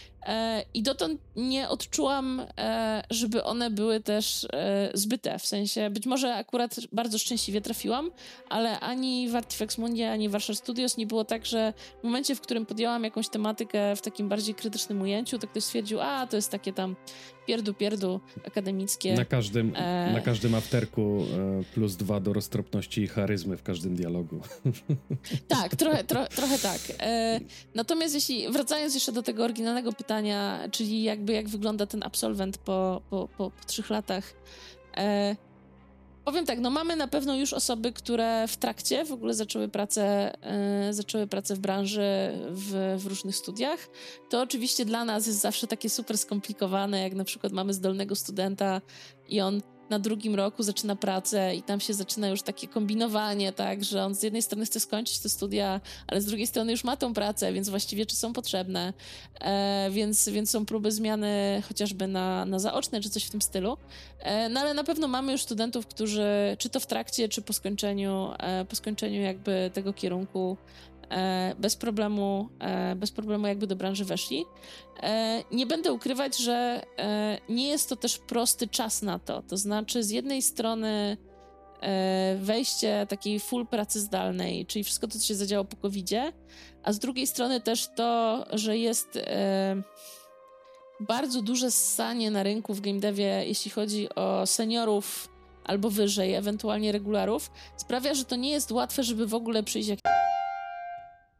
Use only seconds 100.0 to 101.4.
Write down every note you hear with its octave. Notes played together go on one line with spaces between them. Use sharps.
F5 G5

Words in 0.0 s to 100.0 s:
E, I dotąd nie odczułam, e, żeby one były też e, zbyte. W sensie, być może akurat bardzo szczęśliwie trafiłam, ale ani w Artifex Mundi, ani Warsaw Studios nie było tak, że w momencie, w którym podjęłam jakąś tematykę w takim bardziej krytycznym ujęciu, to ktoś stwierdził, a to jest takie tam pierdu pierdu akademickie. Na każdym, e... na każdym afterku plus dwa do roztropności i charyzmy w każdym dialogu. Tak, trochę, tro, trochę tak. Natomiast jeśli, wracając jeszcze do tego oryginalnego pytania, czyli jakby jak wygląda ten absolwent po, po, po, po trzech latach, e, Powiem tak, no mamy na pewno już osoby, które w trakcie w ogóle zaczęły pracę, yy, zaczęły pracę w branży w, w, różnych studiach. To oczywiście dla nas jest zawsze takie super skomplikowane, jak na przykład mamy zdolnego studenta i on na drugim roku zaczyna pracę i tam się zaczyna już takie kombinowanie, tak, że on z jednej strony chce skończyć te studia, ale z drugiej strony już ma tą pracę, więc właściwie czy są potrzebne, e, więc, więc są próby zmiany chociażby na, na zaoczne, czy coś w tym stylu. E, no ale na pewno mamy już studentów, którzy czy to w trakcie, czy po skończeniu, e, po skończeniu jakby tego kierunku bez problemu, e, bez problemu jakby do branży weszli. E, nie będę ukrywać, że nie jest to też prosty czas na to. To znaczy, z jednej strony wejście takiej full pracy zdalnej, czyli wszystko to, co się zadziało po covid a z drugiej strony też to, że jest bardzo duże ssanie na rynku w game devie, jeśli chodzi o seniorów albo wyżej, ewentualnie regularów, sprawia, że to nie jest łatwe, żeby w ogóle przyjść jak